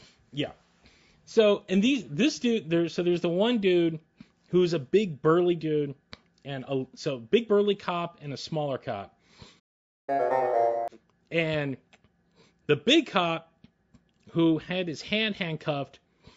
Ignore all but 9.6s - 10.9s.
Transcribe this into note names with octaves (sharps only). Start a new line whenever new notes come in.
C#3
B2
C3
B2
A#2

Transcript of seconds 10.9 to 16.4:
And the big cop who had his hand handcuffed